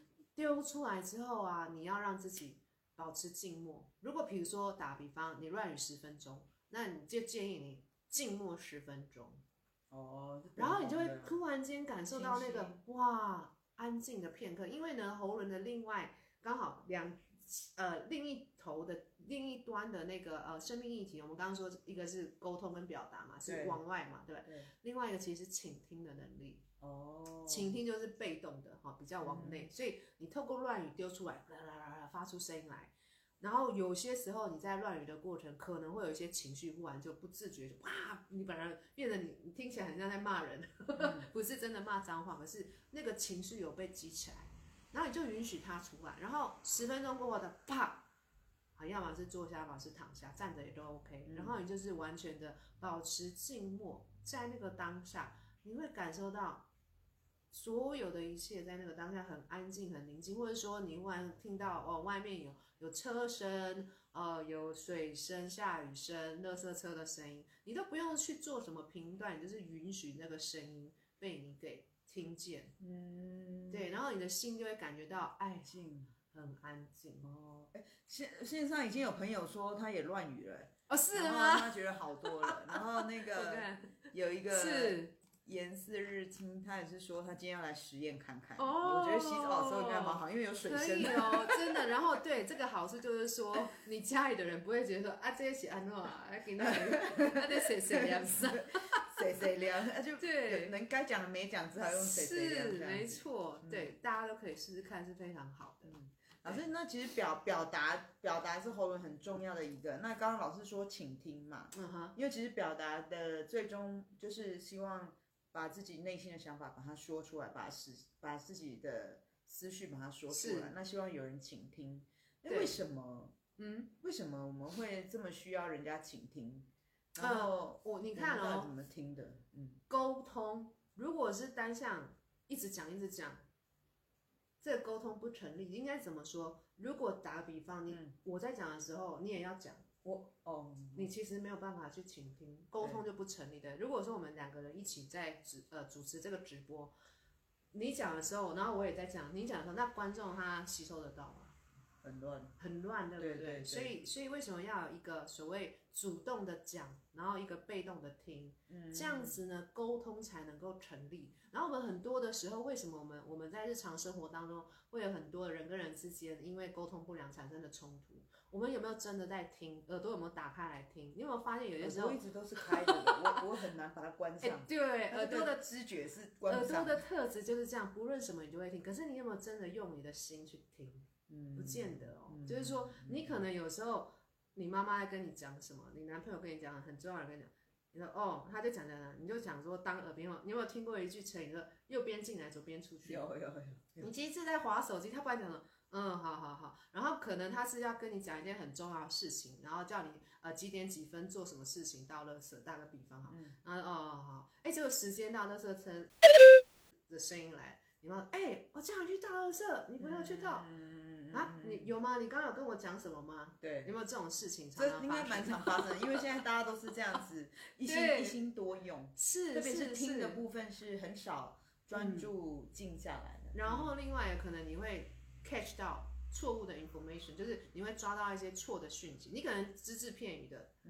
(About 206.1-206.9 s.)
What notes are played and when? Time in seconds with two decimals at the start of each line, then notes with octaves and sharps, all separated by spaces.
206.23 E5
206.28 D5
206.33 D#5
206.38 C5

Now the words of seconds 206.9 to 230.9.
的声音来，你要哎、欸，我叫你去倒垃圾，你不要去倒。嗯、啊，你有吗？你刚刚有跟我讲什么吗？对，有没有这种事情常常？这应该蛮常发生，因为现在大家都是这样子， 一心一心多用，是，特别是听的部分是很少专注静下来的。然后另外可能你会 catch 到错误的 information，就是你会抓到一些错的讯息，你可能只字片语的